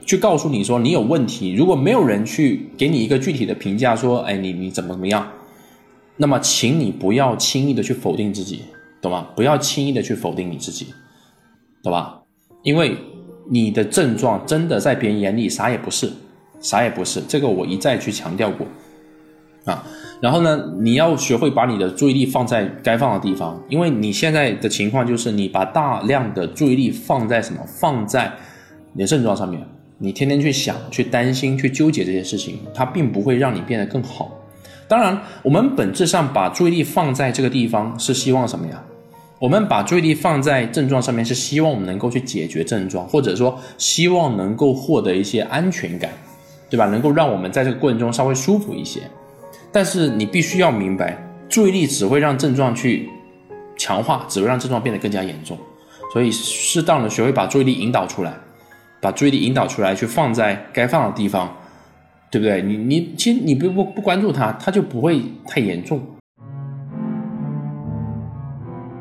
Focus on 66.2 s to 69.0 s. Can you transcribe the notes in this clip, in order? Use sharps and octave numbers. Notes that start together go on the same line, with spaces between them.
A#2 C#3
C3 D#3 F3 G#3 A3 C4
D3 D#3 G#3
D#2 A2 D3 D#3 G3 A3
C#3
B2 E3 F3 G3 B3 C4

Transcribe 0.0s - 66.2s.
去告诉你说你有问题，如果没有人去给你一个具体的评价，说，哎，你你怎么怎么样，那么，请你不要轻易的去否定自己，懂吗？不要轻易的去否定你自己，懂吧？因为你的症状真的在别人眼里啥也不是，啥也不是，这个我一再去强调过，啊，然后呢，你要学会把你的注意力放在该放的地方，因为你现在的情况就是你把大量的注意力放在什么？放在你的症状上面。你天天去想、去担心、去纠结这些事情，它并不会让你变得更好。当然，我们本质上把注意力放在这个地方，是希望什么呀？我们把注意力放在症状上面，是希望我们能够去解决症状，或者说希望能够获得一些安全感，对吧？能够让我们在这个过程中稍微舒服一些。但是你必须要明白，注意力只会让症状去强化，只会让症状变得更加严重。所以，适当的学会把注意力引导出来。把注意力引导出来，去放在该放的地方，对不对？你你其实你不不不关注它，它就不会太严重，